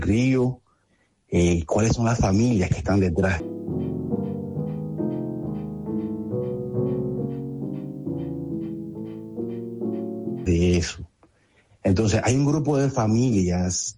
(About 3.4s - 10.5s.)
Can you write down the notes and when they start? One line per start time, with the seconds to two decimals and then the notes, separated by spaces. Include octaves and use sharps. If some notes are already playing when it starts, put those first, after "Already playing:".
Already playing: G#2 F3 G#3 B3 E4
3.67 F2 C3 D#3 F#3 A3
4.11 G2 D3 G3 A#3
4.55 D#2 D#3 G#3 B3
4.98 C3 F3 A3 C4 D#4
5.43 D#2 D#3 G#3
5.86 G#2 E3 A3
6.31 C#2 B2 F#3 B3
6.74 C#2 B2 F#3 A3 C4
7.17 C#3 F#3 A#3
7.61 D3 G3 C4 D#4
8.06 E2 C#3 F3
8.50 A2 E3 G#3
8.93 A2 E3 A3
9.36 A#2 F#3 A#3
9.81 A2 F#3 A3 C#4 F4
10.25 C3 F3 A3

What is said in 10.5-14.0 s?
de eso. Entonces, hay un grupo de familias